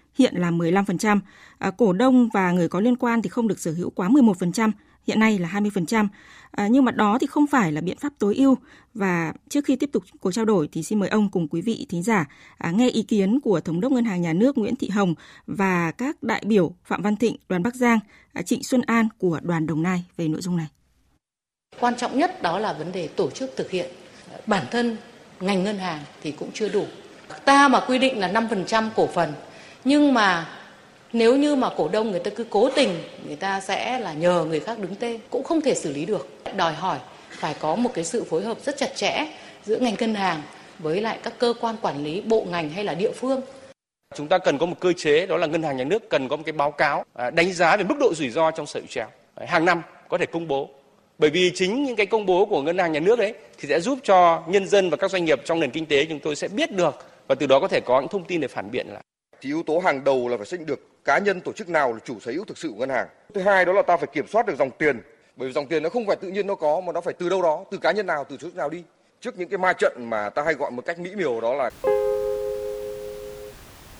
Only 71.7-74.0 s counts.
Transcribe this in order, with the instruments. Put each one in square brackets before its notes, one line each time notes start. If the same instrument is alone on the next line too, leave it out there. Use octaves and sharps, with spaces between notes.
[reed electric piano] G#4 C5